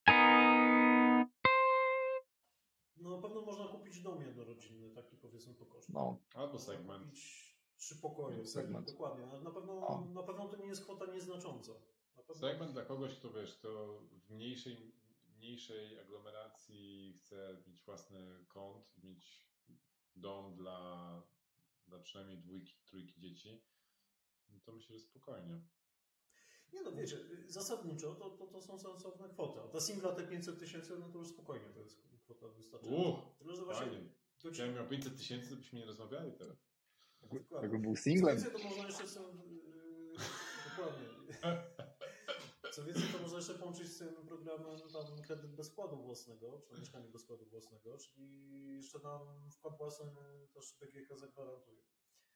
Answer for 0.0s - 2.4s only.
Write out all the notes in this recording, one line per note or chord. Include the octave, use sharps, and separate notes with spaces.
B3 D#4 A#4 G#5
C5